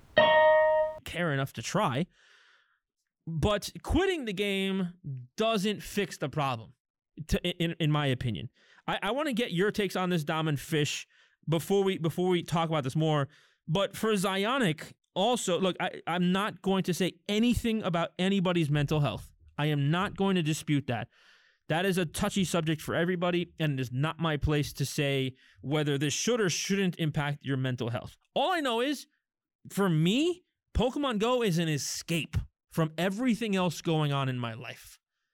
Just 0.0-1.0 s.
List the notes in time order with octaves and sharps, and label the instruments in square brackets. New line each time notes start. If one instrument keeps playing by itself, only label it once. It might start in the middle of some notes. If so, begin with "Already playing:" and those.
[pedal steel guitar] D#5 A#5 C#6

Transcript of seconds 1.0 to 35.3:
care enough to try. But quitting the game doesn't fix the problem, to, in, in my opinion. I, I want to get your takes on this, Dom and Fish, before we before we talk about this more. But for ZyoniK, also, look, I, I'm not going to say anything about anybody's mental health. I am not going to dispute that. That is a touchy subject for everybody, and it is not my place to say whether this should or shouldn't impact your mental health. All I know is, for me, Pokemon Go is an escape from everything else going on in my life.